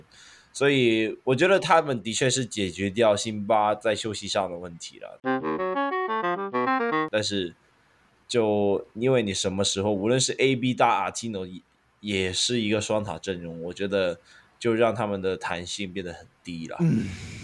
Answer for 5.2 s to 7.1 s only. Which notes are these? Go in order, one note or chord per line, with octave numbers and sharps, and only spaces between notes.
C3
D#2
F#3
C#4
F#4
A3
F3
G3
B2
C4
A#3
D#3